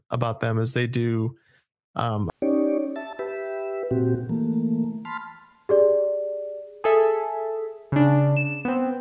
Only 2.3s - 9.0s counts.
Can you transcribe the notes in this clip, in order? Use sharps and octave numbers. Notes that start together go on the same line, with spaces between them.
C#4 D#4 G4 C#5 D5
E5 A5
G4 B4 E5
A#2 C4 F#4 G4
E3 A3 A#3
A5 B5 C6 F6
G4 G#4 D5
G#4 A4 E5
C#3 D4
E7
B3 C4